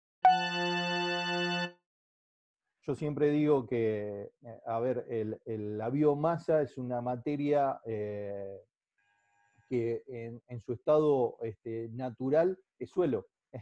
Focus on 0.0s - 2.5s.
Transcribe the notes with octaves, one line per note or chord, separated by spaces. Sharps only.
F3 F#5 A5 F#6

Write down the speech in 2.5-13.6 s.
Yo siempre digo que, a ver, la biomasa es una materia que en, su estado este, natural es suelo,